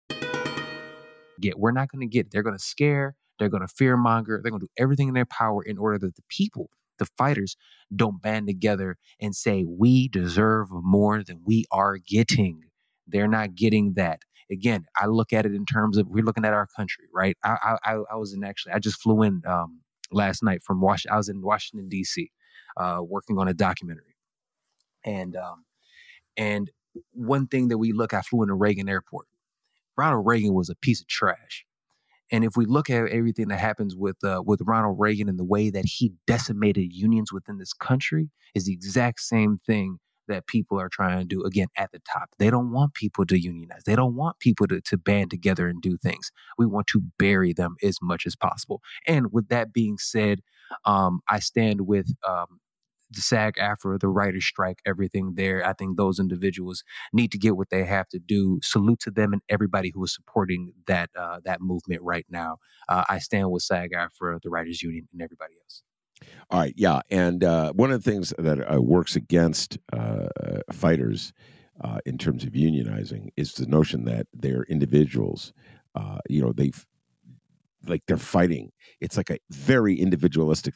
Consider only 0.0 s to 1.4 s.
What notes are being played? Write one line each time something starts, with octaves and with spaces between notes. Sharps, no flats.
D#5
B4
A#4
D#5
D#5